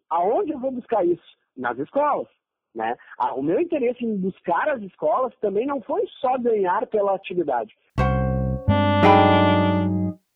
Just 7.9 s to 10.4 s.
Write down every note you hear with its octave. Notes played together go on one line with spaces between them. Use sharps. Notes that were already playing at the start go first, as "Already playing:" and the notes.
C2 C#4 C5 F#5
G2 G#3 C4 D4
F#3 D#4 G#4 A4 G5 B5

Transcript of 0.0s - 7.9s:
Aonde eu vou buscar isso? Nas escolas. Né? Ah, o meu interesse em buscar as escolas também não foi só ganhar pela atividade,